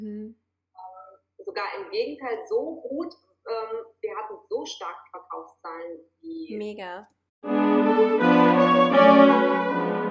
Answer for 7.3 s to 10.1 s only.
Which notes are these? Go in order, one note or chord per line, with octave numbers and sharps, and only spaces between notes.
G#3 B3 D4 G#4
A4
F3 B3 D4 B4
C#5
F#3 A3 C#4 D5
B4
F3 G#3 B3 D4